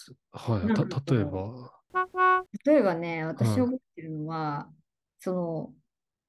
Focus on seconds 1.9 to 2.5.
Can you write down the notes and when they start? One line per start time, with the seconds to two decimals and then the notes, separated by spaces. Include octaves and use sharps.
1.95 F#4
2.17 F#4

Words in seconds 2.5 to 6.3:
例えばね、私覚えてるのは、はい、その、